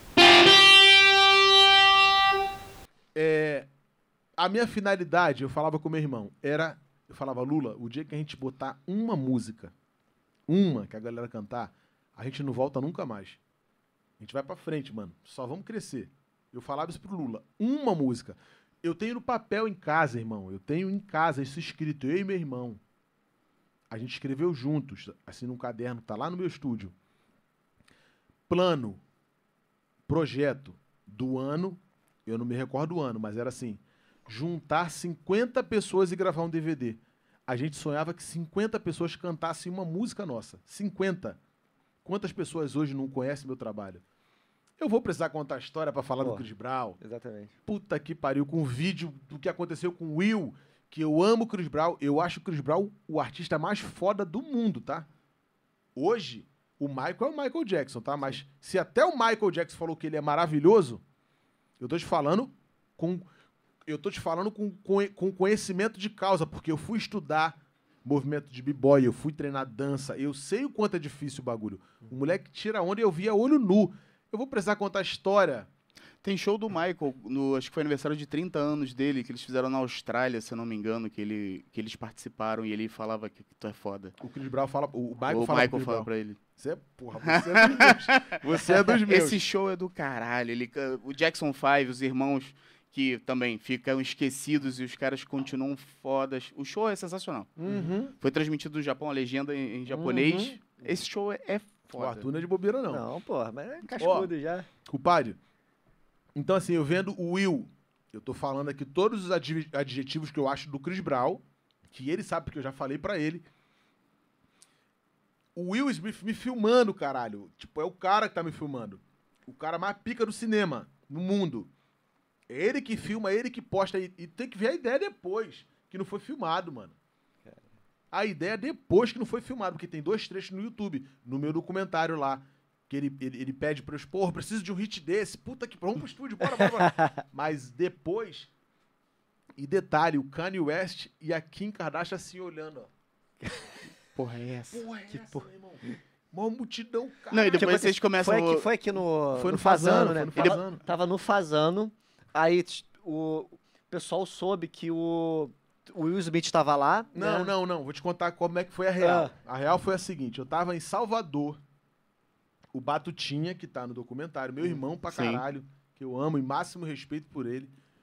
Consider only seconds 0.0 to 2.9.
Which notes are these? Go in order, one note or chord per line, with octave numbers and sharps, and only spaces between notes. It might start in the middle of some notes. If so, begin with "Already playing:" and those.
F4 G4
G4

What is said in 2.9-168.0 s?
É, a minha finalidade, eu falava com meu irmão, era Eu falava, Lula, o dia que a gente botar uma música, uma que a galera cantar, a gente não volta nunca mais. A gente vai pra frente, mano. Só vamos crescer. Eu falava isso pro Lula. Uma música. Eu tenho no papel em casa, irmão. Eu tenho em casa isso escrito, eu e meu irmão. A gente escreveu juntos, assim, num caderno, tá lá no meu estúdio. Plano, projeto do ano, eu não me recordo do ano, mas era assim: juntar 50 pessoas e gravar um DVD. A gente sonhava que 50 pessoas cantassem uma música nossa. 50. Quantas pessoas hoje não conhecem meu trabalho? Eu vou precisar contar a história pra falar Pô. do Chris Brown. Exatamente. Puta que pariu, com um vídeo do que aconteceu com o Will, que eu amo o Chris Brown. Eu acho o Chris Brown o artista mais foda do mundo, tá? Hoje, o Michael é o Michael Jackson, tá? Mas se até o Michael Jackson falou que ele é maravilhoso, eu tô te falando com. Eu tô te falando com, com, com conhecimento de causa, porque eu fui estudar movimento de b-boy, eu fui treinar dança, eu sei o quanto é difícil o bagulho. O moleque tira onda e eu via olho nu. Eu vou precisar contar a história. Tem show do Michael, no, acho que foi aniversário de 30 anos dele, que eles fizeram na Austrália, se eu não me engano, que, ele, que eles participaram e ele falava que, que tu é foda. O Chris Brown fala. O Michael o fala Michael fala pra ele. Você é, porra, você é dos meus. Você é dos meus. Esse show é do caralho. Ele, o Jackson 5, os irmãos que também ficam esquecidos e os caras continuam fodas. O show é sensacional. Uhum. Foi transmitido no Japão, a legenda em, em japonês. Uhum. Esse show é, é O foda. Arthur não é de bobeira, não. Não, porra, mas é cascudo já. Culpado. Então, assim, eu vendo o Will, eu tô falando aqui todos os adjetivos que eu acho do Chris Brown, que ele sabe porque eu já falei pra ele. O Will Smith me filmando, caralho. Tipo, é o cara que tá me filmando. O cara mais pica do cinema, no mundo. É ele que filma, é ele que posta. E, e tem que ver a ideia depois, que não foi filmado, mano. A ideia depois que não foi filmado, porque tem dois trechos no YouTube, no meu documentário lá. Que ele, ele, ele pede pra eu expor, preciso de um hit desse. Puta que. Vamos pro estúdio, bora, bora, bora. Mas depois. E detalhe, o Kanye West e a Kim Kardashian assim olhando, ó. Porra, é essa? Porra, é Que essa, porra. irmão? Mó multidão, cara. Não, e depois Tipo, vocês começam... Foi aqui, foi aqui no, Foi no Fazano, né? foi no Ele Fazano. tava no Fazano, aí o pessoal soube que o, o Will Smith tava lá. Não, né? não, não. Vou te contar como é que foi a real. A real foi a seguinte: eu tava em Salvador. O Batutinha, que tá no documentário, meu irmão pra Sim. caralho, que eu amo e máximo respeito por ele.